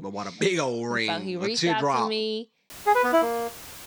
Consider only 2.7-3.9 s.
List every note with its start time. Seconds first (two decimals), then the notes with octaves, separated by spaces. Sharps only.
2.86 G#4
2.95 B4
3.04 B3
3.13 E4
3.22 A#3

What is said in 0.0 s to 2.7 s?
But what a big old ring. So he reached out teardrop. to me